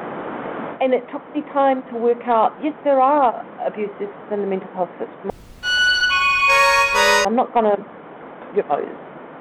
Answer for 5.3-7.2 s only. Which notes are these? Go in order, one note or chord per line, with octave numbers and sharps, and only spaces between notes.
F#6
C#6 D#7
A#4 C#5 A#5
G#3 B4 D5 A#5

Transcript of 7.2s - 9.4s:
I'm not going to, you know,